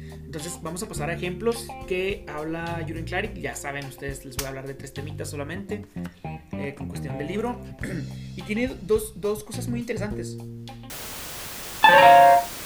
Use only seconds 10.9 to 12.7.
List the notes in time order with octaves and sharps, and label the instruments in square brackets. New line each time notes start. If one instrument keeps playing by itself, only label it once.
[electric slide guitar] A5
C5
C#5
A#5
F5